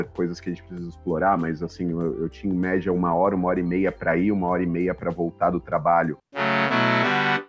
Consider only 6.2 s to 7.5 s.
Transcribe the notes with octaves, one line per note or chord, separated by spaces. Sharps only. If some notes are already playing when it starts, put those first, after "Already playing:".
C#3 F#3 A3
B2 F#3 A3 E4
D3 G3 B3 F#4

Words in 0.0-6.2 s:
coisas que a gente precisa explorar, mas assim eu, eu tinha em média uma hora, uma hora e meia para ir, uma hora e meia para voltar do trabalho.